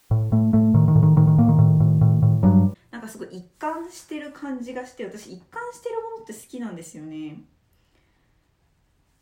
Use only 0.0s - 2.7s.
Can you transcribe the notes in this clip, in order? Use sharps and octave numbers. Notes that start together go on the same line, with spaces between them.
A2
A2 A3
A2 A3
A2 D#3
D#3
A2
D#3
A2 D#3
D#3
A2 A#3
D#3
A2
A2
A2
A2
G2 F#3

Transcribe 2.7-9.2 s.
なんかすごい一貫してる感じがして私一貫してるものって好きなんですよね。